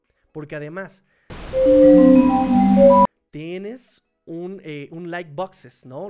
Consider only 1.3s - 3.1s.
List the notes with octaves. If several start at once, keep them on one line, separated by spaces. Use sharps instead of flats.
C5
D4
F#3
C4
B3
G5
G3
G3
C#5
B5